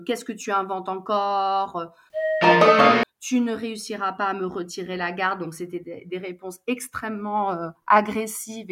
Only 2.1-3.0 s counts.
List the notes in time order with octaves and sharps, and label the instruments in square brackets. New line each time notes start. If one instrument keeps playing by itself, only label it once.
[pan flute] D#5
[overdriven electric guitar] F3 [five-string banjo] F4 A#4
[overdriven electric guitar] A3 [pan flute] A4 [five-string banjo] D#5
[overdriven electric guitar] B2 A#3 [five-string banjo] C#5 D#5 F5